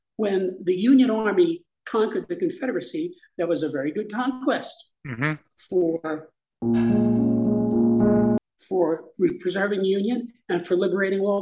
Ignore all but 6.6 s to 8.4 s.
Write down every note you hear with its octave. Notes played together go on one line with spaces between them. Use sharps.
A#2
G#3
C#4
G#3
A#2
G#3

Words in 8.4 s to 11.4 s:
for preserving Union and for liberating all